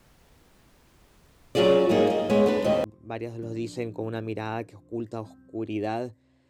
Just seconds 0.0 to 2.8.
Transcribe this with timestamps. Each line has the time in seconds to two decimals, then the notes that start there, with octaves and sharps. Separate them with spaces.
1.55 F#3 C#4 F4 G#4 D5
1.89 G#2 G3 A#3 D#4 G#4
2.10 D#5
2.30 G#3 B3 C#5
2.46 B3 D4 B4
2.64 D#2 B2 C4 D#5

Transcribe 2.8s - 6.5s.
varios los dicen, como una mirada que oculta oscuridad